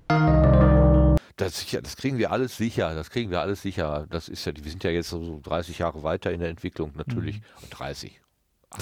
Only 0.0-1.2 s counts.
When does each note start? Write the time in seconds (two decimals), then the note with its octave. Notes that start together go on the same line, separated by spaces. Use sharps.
0.10 D#3 F5
0.27 C2 D#5
0.44 C2 D5
0.54 C5
0.61 D#3 D5
0.77 D#3
0.94 D#3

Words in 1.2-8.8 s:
das das kriegen wir alles sicher, das kriegen wir alles sicher. Das ist ja, wir sind ja jetzt so so 30 Jahre weiter in der Entwicklung, natürlich. Und 30.